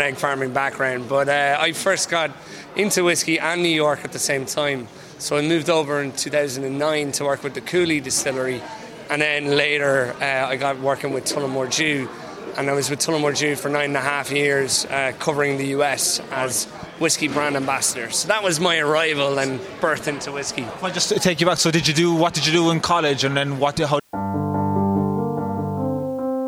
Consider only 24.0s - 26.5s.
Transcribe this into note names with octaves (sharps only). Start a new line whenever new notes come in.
G2
D3
G2
G3
D3
A#3
G2
D3
C4
C4
C4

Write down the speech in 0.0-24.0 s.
egg farming background, but uh, I first got into whiskey and New York at the same time. So I moved over in 2009 to work with the Cooley distillery, and then later uh, I got working with Tullamore Dew, and I was with Tullamore Dew for nine and a half years, uh, covering the US as whiskey brand ambassador. So that was my arrival and birth into whiskey. I just take you back, so did you do what did you do in college, and then what? How